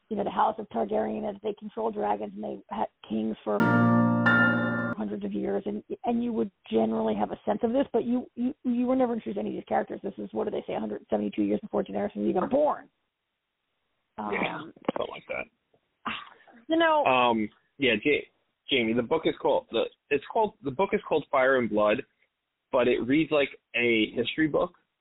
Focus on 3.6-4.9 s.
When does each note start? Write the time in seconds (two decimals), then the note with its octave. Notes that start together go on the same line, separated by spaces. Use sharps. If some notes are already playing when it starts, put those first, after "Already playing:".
Already playing: A#2 F3 A#3 D4 F6 A6
4.26 F6 A6